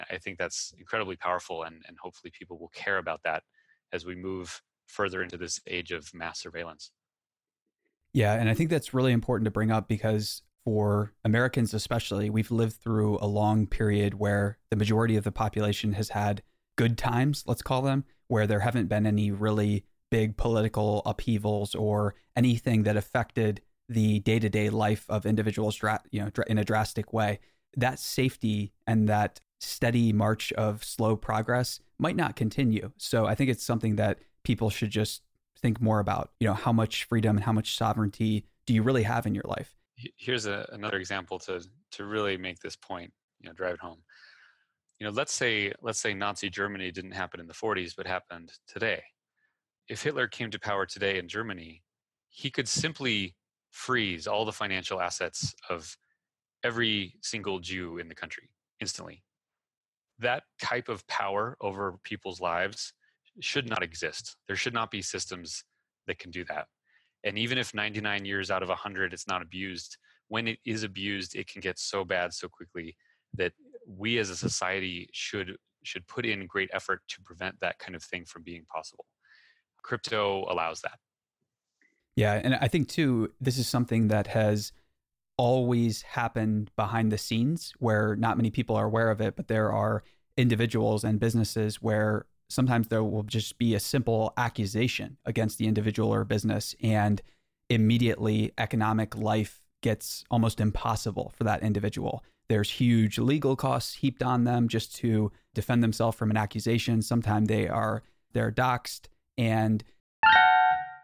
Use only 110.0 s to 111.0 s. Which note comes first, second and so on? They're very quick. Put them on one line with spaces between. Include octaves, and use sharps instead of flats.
A5 F6 G6 A#6 F#5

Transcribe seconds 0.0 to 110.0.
I think that's incredibly powerful and, and hopefully people will care about that as we move further into this age of mass surveillance. Yeah and i think that's really important to bring up because for Americans, especially, we've lived through a long period where the majority of the population has had good times, let's call them, where there haven't been any really big political upheavals or anything that affected the day-to-day life of individuals you know in a drastic way that safety and that steady march of slow progress might not continue. So i think it's something that people should just think more about you know how much freedom and how much sovereignty do you really have in your life? Here's a, another example to to really make this point you know drive it home. You know let's say let's say nazi germany didn't happen in the 40s but happened today. If hitler came to power today in germany he could simply freeze all the financial assets of every single jew in the country instantly that type of power over people's lives should not exist. There should not be systems that can do that. And even if 99 years out of 100 it's not abused, when it is abused, it can get so bad so quickly that we as a society should should put in great effort to prevent that kind of thing from being possible. Crypto allows that. Yeah, and I think too this is something that has always happened behind the scenes where not many people are aware of it, but there are individuals and businesses where sometimes there will just be a simple accusation against the individual or business and immediately economic life gets almost impossible for that individual. There's huge legal costs heaped on them just to defend themselves from an accusation. Sometimes they are they're doxxed, and